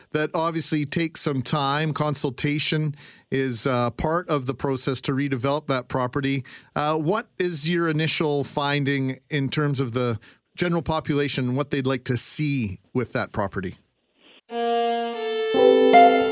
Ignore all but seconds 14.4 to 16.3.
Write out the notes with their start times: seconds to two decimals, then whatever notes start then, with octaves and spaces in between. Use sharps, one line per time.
14.51 A#3
15.16 A4
15.54 C4 G4 B4
15.93 F5